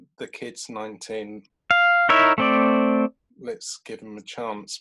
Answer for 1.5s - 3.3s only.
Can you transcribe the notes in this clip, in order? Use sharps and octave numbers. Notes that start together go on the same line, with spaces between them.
F5
D#4 E4 A#4 C#5 E5
A3 C4 D5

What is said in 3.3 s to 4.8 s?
Let's give him a chance.